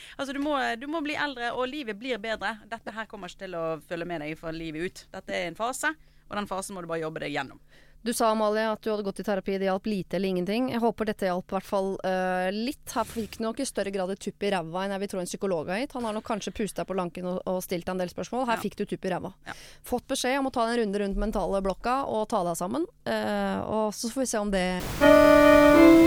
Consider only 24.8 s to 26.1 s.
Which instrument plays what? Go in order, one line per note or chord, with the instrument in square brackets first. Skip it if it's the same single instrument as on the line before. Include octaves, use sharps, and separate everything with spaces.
[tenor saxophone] D4 [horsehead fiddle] D#5
[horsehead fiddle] E4 C5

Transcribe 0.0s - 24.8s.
Altså, du må, du må bli eldre, og livet blir bedre. Dette her kommer ikke til å følge med deg for livet ut. Dette er en fase, og den fasen må du bare jobbe deg gjennom. Du sa Amalie at du hadde gått i terapi, det hjalp lite eller ingenting. Jeg håper dette hjalp i hvert fall uh, litt. Her fikk du nok i større grad et tupp i ræva enn jeg vil tro en psykolog har gitt. Han har nok kanskje pustet deg på lanken og, og stilt deg en del spørsmål. Her Ja. fikk du tupp i ræva. Ja. Fått beskjed om å ta en runde rundt mentale blokka og ta deg sammen. Uh, og så får vi se om det